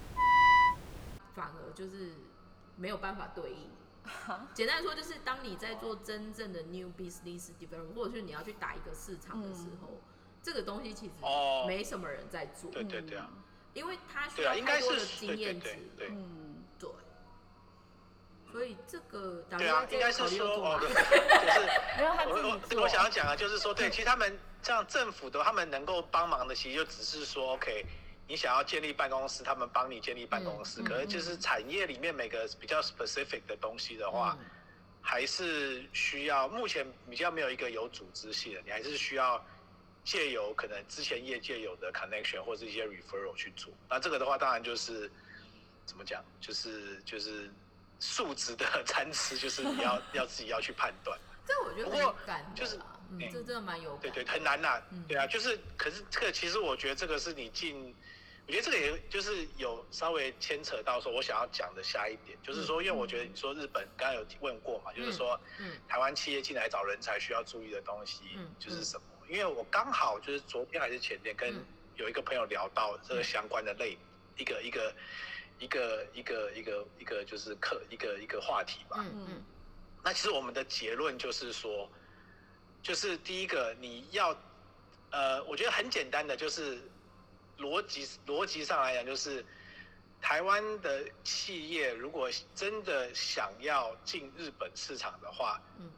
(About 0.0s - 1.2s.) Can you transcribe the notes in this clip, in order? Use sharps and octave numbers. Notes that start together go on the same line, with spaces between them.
B5